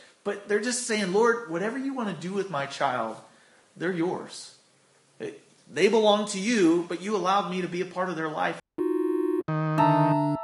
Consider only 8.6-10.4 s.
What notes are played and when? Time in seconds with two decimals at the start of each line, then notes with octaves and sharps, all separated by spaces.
8.78 D#4 F4 F#4
9.48 D#3
9.78 D3 D4 E5 A5 A#5